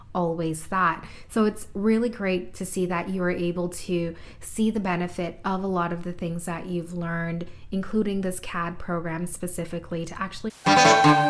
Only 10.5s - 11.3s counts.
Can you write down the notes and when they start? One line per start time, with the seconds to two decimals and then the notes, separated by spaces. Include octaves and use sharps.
10.66 G2 G3 G5
10.76 B3
10.84 A2 A3
11.04 D3